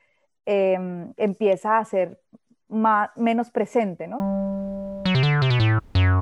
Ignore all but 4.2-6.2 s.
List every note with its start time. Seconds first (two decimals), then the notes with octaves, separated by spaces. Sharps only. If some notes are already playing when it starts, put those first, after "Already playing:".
Already playing: G3
5.05 F#3
5.15 C3
5.23 D3
5.42 C3
5.50 B2
5.60 A2
5.95 F#2